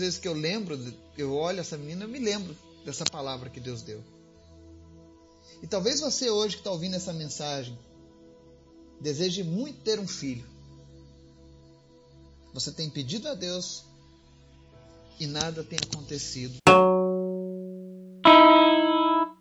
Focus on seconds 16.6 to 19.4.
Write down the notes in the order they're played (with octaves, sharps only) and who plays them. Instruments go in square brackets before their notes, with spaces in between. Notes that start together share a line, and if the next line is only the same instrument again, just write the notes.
[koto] F#3
[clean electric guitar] D#4 E4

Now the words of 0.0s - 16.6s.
vezes que eu lembro, eu olho essa menina, eu me lembro dessa palavra que Deus deu. E talvez você hoje que está ouvindo essa mensagem deseje muito ter um filho. Você tem pedido a Deus e nada tem acontecido.